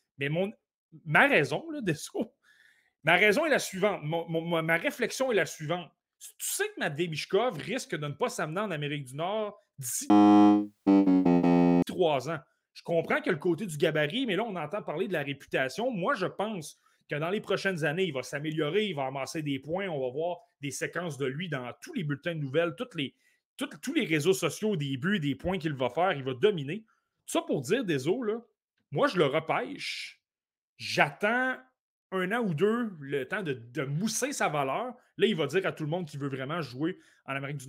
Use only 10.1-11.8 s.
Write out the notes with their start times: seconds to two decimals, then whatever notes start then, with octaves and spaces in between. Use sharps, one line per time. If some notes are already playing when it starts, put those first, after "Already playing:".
Already playing: G#2
10.87 G2
11.06 F#2
11.25 F2
11.43 F2